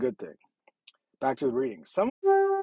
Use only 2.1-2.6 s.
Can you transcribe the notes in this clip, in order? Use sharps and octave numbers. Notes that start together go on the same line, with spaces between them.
G4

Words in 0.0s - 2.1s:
good thing back to the reading some